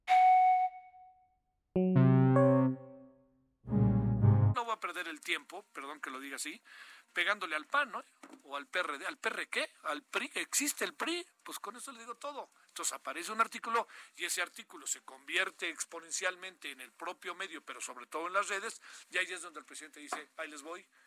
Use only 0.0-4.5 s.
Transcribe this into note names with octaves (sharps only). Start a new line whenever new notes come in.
F#5
F#3
C3
C#5
B1 A#2 C#3 G3 G#3
G#2 C3 G#3